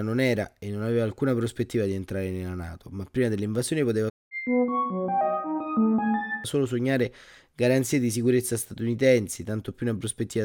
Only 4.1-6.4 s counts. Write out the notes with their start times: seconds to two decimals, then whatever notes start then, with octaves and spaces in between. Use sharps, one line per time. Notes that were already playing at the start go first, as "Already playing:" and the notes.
4.31 C7
4.47 B3
4.68 C#6
4.90 F#3
5.08 G5
5.21 D#5
5.44 D#4
5.60 D#6
5.77 A3
5.98 G#5
6.14 A6